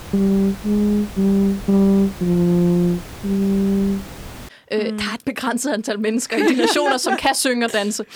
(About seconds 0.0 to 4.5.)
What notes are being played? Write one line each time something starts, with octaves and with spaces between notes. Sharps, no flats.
G3
G#3
G3
G3
F3
G3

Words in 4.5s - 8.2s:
Øh, Der er et begrænset antal mennesker i de nationer, som kan synge og danse.